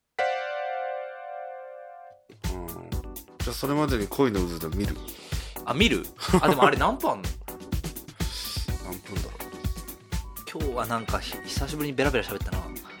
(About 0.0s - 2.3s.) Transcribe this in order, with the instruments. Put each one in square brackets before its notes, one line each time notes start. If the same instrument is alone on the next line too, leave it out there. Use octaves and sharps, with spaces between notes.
[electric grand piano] C5 D5 F5 F#5 B6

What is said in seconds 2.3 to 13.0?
うん。じゃあそれまでに恋の渦で見る？あ見る？あでもあれ何分あんの？何分だろう。今日はなんかひ久しぶりにベラベラ喋ったな。